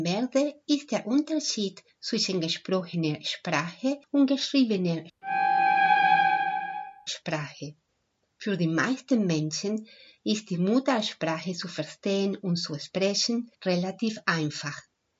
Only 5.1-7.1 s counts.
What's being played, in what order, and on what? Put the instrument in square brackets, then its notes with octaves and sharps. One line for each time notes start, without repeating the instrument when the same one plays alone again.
[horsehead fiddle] G5 G#5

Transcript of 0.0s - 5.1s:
werde, ist der Unterschied zwischen gesprochener Sprache und geschriebener